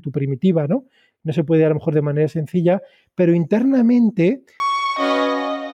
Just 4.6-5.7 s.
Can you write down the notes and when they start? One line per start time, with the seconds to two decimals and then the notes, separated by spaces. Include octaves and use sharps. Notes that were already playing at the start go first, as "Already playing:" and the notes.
Already playing: C#6
4.99 C#4 F#4 B4 D#5 F5 G#5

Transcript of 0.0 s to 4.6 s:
tu, primitiva, ¿no? No se puede a lo mejor de manera sencilla, pero internamente,